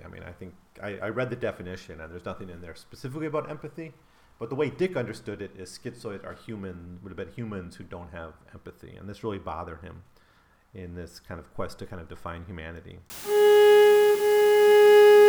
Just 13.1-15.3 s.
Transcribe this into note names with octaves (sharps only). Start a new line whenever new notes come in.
G#4
G#4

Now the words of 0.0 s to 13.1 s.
I mean, I think I, I read the definition and there's nothing in there specifically about empathy. But the way Dick understood it is schizoids are human would have been humans who don't have empathy, and this really bothered him in this kind of quest to kind of define humanity.